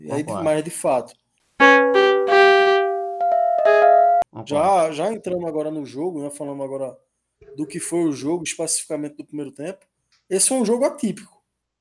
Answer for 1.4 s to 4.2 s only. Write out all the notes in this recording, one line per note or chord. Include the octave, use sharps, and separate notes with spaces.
C#4 B4
G4
G4 F5
F5
E5
D#5
G#4 E5
F5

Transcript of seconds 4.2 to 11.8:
já, já entrando agora no jogo, né? Falando agora do que foi o jogo, especificamente do primeiro tempo, esse foi um jogo atípico.